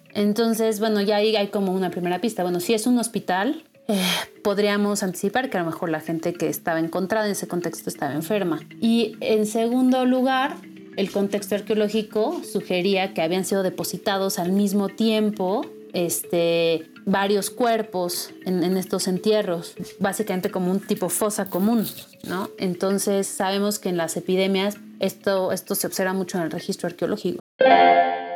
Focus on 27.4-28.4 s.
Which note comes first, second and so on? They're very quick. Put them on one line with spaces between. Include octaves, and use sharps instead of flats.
C5 G5 F5